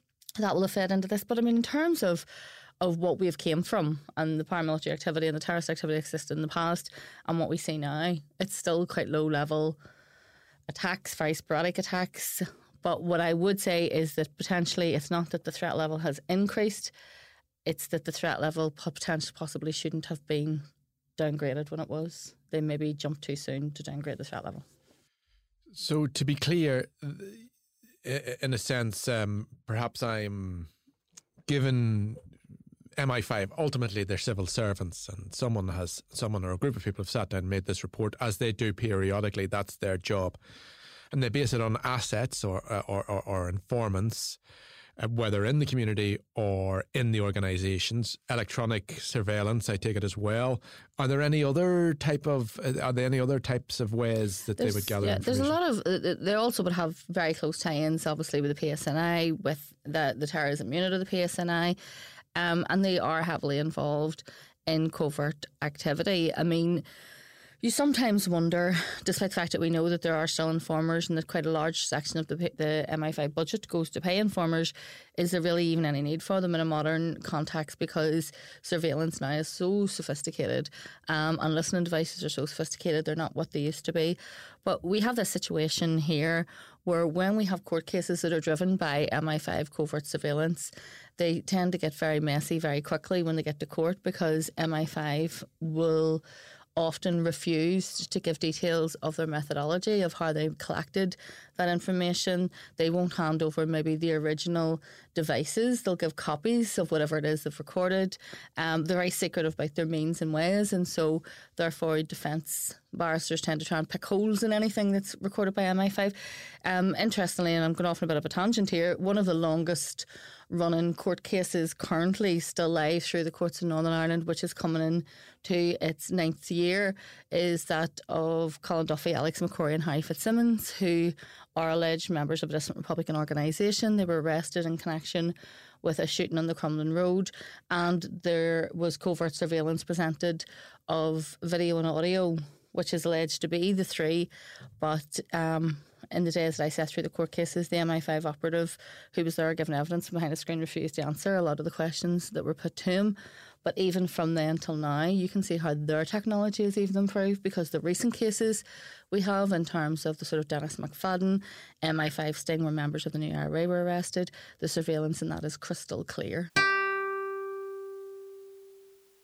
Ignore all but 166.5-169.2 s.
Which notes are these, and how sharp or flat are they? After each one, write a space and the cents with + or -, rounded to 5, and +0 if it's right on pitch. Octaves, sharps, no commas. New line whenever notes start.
G4 -5